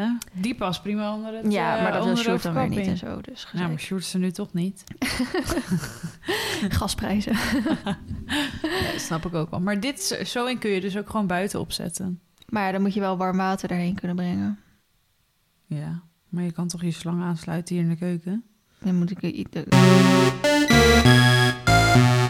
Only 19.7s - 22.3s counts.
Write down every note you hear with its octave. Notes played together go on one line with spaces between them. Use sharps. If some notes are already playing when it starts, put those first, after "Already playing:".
C3 F#3
D4
D2 A#3 B6
B2 G#6
A1 F5
B2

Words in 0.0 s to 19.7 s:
hè? Die past prima onder het Ja, eh, maar dat wil Sjoerd dan weer niet en zo. Dus Ja, maar gezeik. Sjoerd er nu toch niet. gasprijzen. Ja, dat snap ik ook wel. Maar dit, zo in kun je dus ook gewoon buiten opzetten. Maar ja, dan moet je wel warm water daarheen kunnen brengen. Ja, maar je kan toch je slang aansluiten hier in de keuken? Dan moet ik